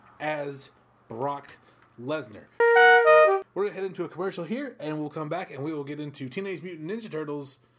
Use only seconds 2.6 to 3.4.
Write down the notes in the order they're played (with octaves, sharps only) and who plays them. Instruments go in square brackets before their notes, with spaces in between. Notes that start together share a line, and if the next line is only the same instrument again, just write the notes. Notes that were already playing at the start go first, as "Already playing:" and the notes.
Already playing: [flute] A#4
[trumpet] F#5
D#5
[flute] G4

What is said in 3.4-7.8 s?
We're going to head into a commercial here, and we'll come back and we will get into Teenage Mutant Ninja Turtles